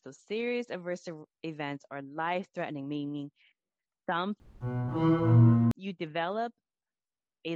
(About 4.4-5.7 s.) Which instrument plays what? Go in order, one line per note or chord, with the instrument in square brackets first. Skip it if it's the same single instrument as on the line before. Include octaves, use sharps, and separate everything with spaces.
[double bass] B2
E3
A#2